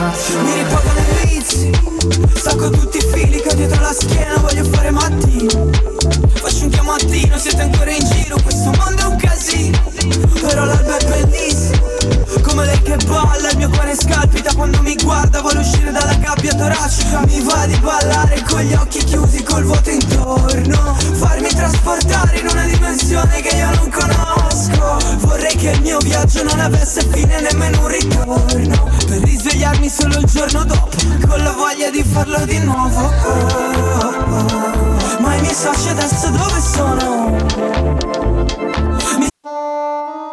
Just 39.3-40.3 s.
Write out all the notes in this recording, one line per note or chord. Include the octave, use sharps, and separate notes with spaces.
D4
D#4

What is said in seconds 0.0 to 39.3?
nazione. Mi ripagano i vizi, stacco tutti i fili che ho dietro la schiena voglio fare mattino. Faccio un chiamattino, siete ancora in giro, questo mondo è un casino. Però l'alba è bellissimo, come lei che balla, il mio cuore scalpita quando mi guarda Voglio uscire dalla gabbia toracica Mi va di ballare con gli occhi chiusi col vuoto intorno Farmi trasportare in una dimensione che io non conosco Vorrei che il mio viaggio non avesse fine nemmeno un ritorno Per risvegliarmi solo il giorno dopo Con la voglia di farlo di nuovo oh, oh, oh. Ma i miei soci adesso dove sono? Mi